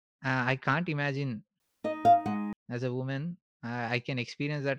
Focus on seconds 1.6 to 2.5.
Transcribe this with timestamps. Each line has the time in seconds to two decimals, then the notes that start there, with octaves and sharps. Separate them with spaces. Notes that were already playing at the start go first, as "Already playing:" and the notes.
1.84 D#4 D#5
2.05 F5
2.26 G#3 F#5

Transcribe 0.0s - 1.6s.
uh, I can't imagine